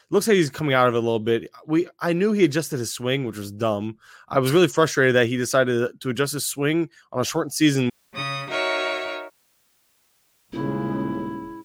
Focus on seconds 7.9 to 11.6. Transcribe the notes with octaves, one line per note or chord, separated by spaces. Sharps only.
C#3 C#4 D#6
D#4 F#4 A#4 C#5 E5
D#1 A#2 C#3 G#3 E4